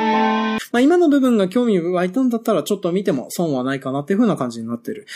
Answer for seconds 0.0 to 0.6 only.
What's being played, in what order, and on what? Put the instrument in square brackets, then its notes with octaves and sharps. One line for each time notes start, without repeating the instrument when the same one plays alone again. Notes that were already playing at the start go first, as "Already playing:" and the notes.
Already playing: [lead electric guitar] A3 [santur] D#4 A4 D#5
[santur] C4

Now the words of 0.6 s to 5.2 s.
まあ今の部分が興味湧いたんだったら、ちょっと見ても損はないかなっていう風な感じになってる。